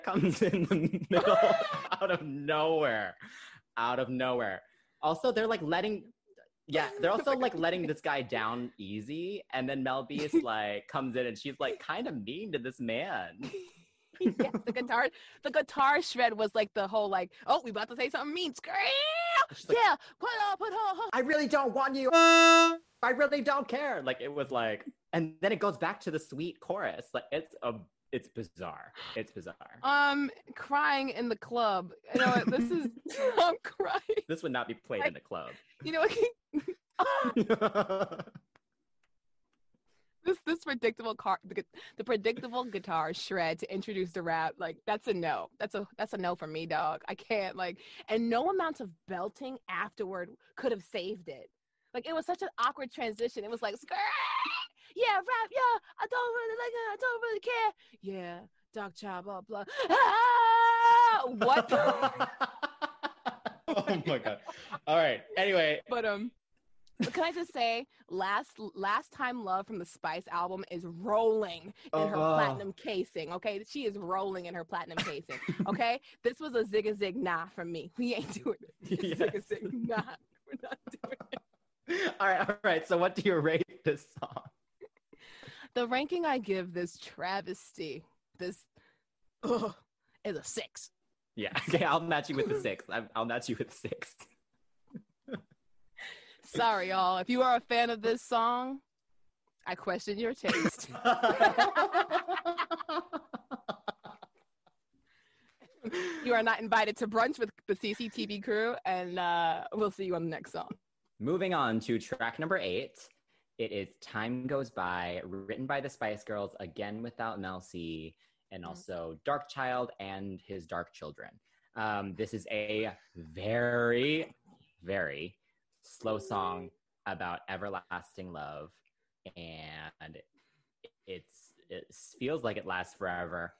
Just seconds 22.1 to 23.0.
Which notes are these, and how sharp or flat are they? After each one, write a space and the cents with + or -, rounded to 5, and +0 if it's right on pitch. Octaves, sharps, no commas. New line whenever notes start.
E4 +10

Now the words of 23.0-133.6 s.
I really don't care. Like it was like, and then it goes back to the sweet chorus. Like it's a, it's bizarre. It's bizarre. Um, crying in the club. You know what? This is I'm crying. This would not be played in the club. You know what? This this predictable car the, the predictable guitar shred to introduce the rap like that's a no that's a that's a no for me dog i can't like and no amount of belting afterward could have saved it like it was such an awkward transition it was like "Skirt! yeah rap yeah i don't really like it i don't really care yeah dog child blah blah ah! what the oh my god. All right. Anyway, but um but can I just say, last last time love from the Spice album is rolling in her Oh. platinum casing. Okay, she is rolling in her platinum casing. Okay, this was a zig a zig nah from me. We ain't doing it. Yes. Zig a zig nah. We're not doing it. all right, all right. So what do you rate this song? The ranking I give this travesty, this ugh, is a six. Yeah. Okay, I'll match you with the six. I'll match you with six. Sorry, y'all. If you are a fan of this song, I question your taste. you are not invited to brunch with the CCTV crew, and uh, we'll see you on the next song. Moving on to track number eight. It is Time Goes By, written by the Spice Girls, again without Mel C, and Mm. also Dark Child and his Dark Children. Um, this is a very, very slow song about everlasting love, and it's it feels like it lasts forever.